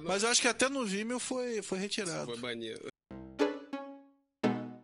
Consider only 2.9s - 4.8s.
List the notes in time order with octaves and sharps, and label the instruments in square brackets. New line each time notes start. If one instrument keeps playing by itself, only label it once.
[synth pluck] C2
C#4 D4 G#4 A4 B4 D5
C#4
B2 G#3 B3 D#4 A4